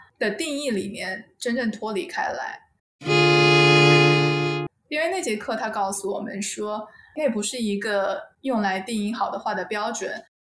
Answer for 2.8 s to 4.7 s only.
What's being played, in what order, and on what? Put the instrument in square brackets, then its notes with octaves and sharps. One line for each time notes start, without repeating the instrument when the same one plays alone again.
[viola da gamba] D3 F4 G#4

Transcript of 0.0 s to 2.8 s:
的定义里面真正脱离开来，